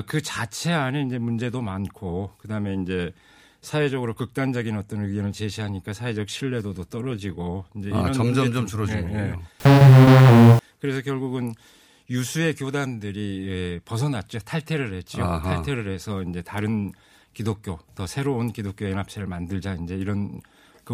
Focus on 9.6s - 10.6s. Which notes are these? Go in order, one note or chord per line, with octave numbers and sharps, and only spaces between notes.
C#3
C#3
C3
C3
A#2